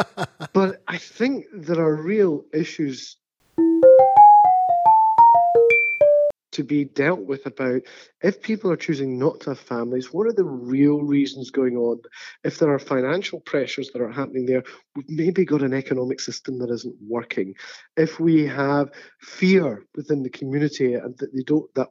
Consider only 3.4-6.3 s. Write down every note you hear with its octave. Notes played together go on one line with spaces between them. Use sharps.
E4
C5
G5
G#5
F#5
F5
A5
A#5
F5
A#4
D7
D5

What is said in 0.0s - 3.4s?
but I think there are real issues